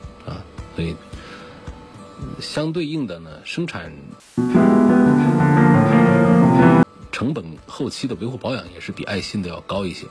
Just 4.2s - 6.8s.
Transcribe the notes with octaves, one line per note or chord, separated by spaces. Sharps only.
B2
G#3 B3 E4 G4
B2
G#3 B3 E4 G4
D3
F3 A#3
D3
F3 A#3
A2
F3 A#3
A2
F3 A#3
C3
E3 G3 B3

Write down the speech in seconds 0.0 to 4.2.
啊，所以相对应的呢，生产